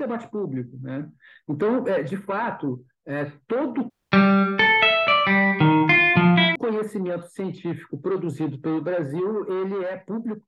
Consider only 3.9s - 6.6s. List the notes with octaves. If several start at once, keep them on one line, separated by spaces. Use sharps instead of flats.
G3
A4
E5
D5
G3
D#3
F4
F3
E4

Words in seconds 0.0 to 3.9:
debate público. Né? Então, é, de fato, é, todo